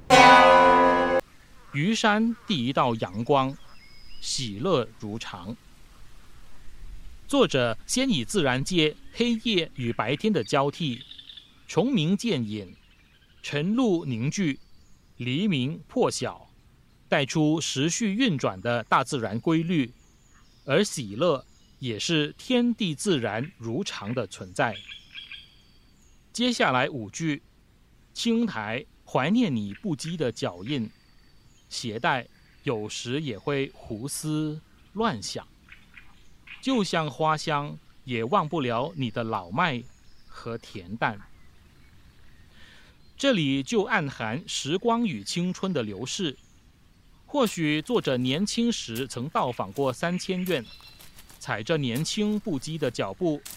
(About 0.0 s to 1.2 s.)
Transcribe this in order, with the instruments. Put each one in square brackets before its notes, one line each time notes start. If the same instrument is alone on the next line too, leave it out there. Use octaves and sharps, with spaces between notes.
[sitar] F2 B3 C4